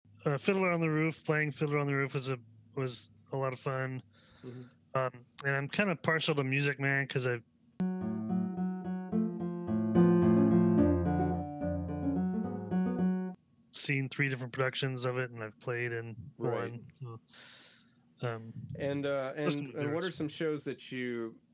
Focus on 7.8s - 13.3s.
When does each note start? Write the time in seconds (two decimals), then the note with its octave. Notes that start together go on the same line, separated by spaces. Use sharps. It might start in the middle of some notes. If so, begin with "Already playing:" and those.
Already playing: F#3
8.01 A2
8.29 F#3
8.57 F#3
8.84 F#3
9.12 F3 A3
9.40 F3
9.67 A2
9.95 F3 B3
10.22 A2
10.36 C#4
10.51 F3
10.77 F2 D4
11.05 D3
11.19 F#4
11.34 D3
11.61 F2 D4
11.88 D3
12.03 C#4
12.15 F#3
12.33 A3
12.43 G#2 B3
12.71 F#3
12.86 B3
12.98 F#3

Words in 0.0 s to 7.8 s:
Uh, Fiddler on the Roof, playing Fiddler on the Roof was a was a lot of fun. Mm-hmm. Um, and I'm kind of partial to Music Man because I've